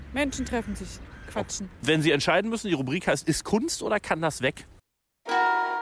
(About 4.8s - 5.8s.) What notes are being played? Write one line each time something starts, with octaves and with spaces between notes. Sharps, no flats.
E4 F#4 A#4